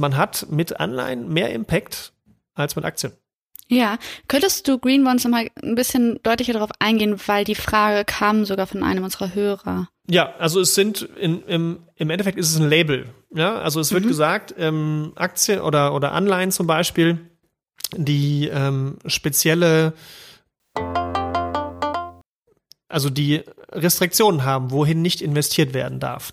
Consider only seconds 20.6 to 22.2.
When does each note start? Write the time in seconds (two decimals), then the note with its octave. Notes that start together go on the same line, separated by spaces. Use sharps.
20.76 F2 A3
20.95 F4
21.15 G4
21.35 F4
21.55 D4
21.82 D4
21.94 F4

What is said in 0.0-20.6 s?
Man hat mit Anleihen mehr Impact als mit Aktien. Ja, könntest du Green Bonds nochmal ein bisschen deutlicher darauf eingehen, weil die Frage kam sogar von einem unserer Hörer. Ja, also es sind in, im, im Endeffekt ist es ein Label. Ja, also es wird gesagt, ähm, Aktien oder, oder Anleihen zum Beispiel, die ähm, spezielle,